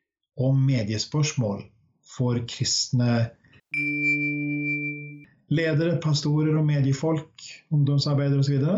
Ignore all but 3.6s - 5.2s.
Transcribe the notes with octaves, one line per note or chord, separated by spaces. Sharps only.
D3 D7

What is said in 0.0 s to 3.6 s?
om mediespørsmål for kristne